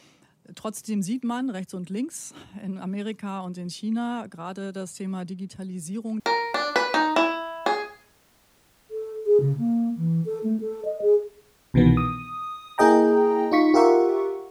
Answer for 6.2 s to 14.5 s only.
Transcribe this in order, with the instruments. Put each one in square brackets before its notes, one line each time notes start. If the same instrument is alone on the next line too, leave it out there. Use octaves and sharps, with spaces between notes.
[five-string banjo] A#4
D4
B4
D#4
E4
G#4
[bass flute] A4
G#4
C#3
A#3
E3
A4
A3
A4
D#5
G#4
[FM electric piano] C2 B2 D#3 E3 B3
D#6
A#3 E4 G#4 D#5 G5 A#5
D#4 F4 C#6 B6
F4 G4 A#4 E5 F#5 C#6